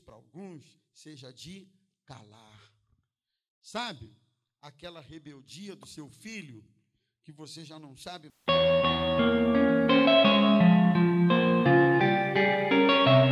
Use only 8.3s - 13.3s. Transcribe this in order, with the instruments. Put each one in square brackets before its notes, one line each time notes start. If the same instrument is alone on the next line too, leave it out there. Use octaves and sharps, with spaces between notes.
[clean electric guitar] E2 C#5
E2 C#5
A#3
C#4
C#4 C5
E5
G#3 C#5
F3
F3
A#3 C5
C#3 F4
G3 G4
G3 G#4
C#4 A#4
C#5
C3 E5